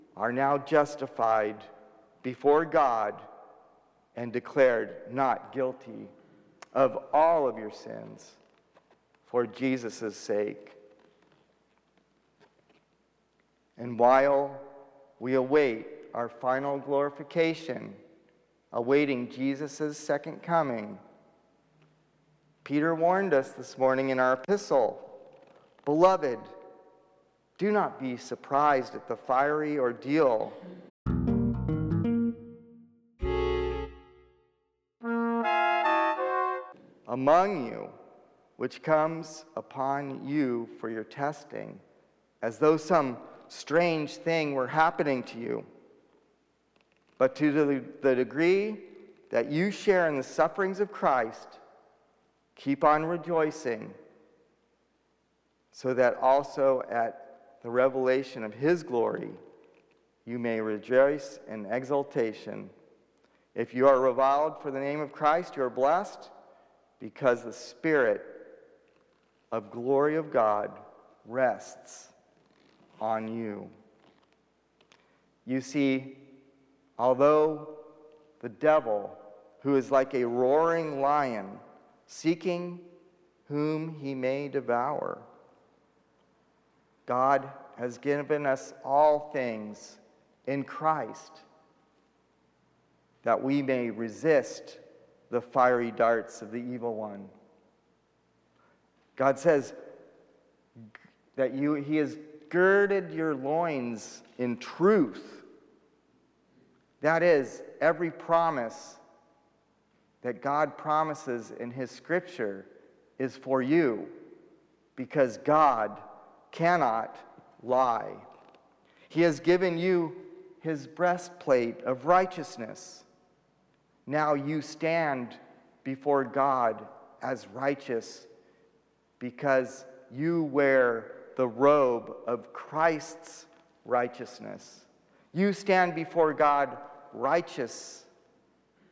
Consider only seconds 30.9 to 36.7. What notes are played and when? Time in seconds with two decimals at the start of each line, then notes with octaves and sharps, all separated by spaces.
31.06 B1 E2
31.27 E1 B1 G3 A#3
31.54 B1
31.69 A1 D#3
31.91 G#2 E3
32.04 A#3
33.22 B1 D#3 C#4 F#4 G#4 A4
35.04 A#3
35.42 F4 E5 F5 G#5
35.83 E4 F#4 D#5 A5
36.17 F#4 C5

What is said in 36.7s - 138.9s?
among you which comes upon you for your testing, as though some strange thing were happening to you. But to the degree that you share in the sufferings of Christ, keep on rejoicing, so that also at the revelation of his glory you may rejoice in exultation. If you are reviled for the name of Christ, you are blessed because the Spirit of glory of God rests on you. You see, although the devil, who is like a roaring lion, seeking whom he may devour, God has given us all things in Christ that we may resist the fiery darts of the evil one. God says that you, He has girded your loins in truth. That is, every promise that God promises in His Scripture is for you because God cannot lie. He has given you His breastplate of righteousness. Now you stand before God as righteous because you wear the robe of Christ's righteousness. You stand before God righteous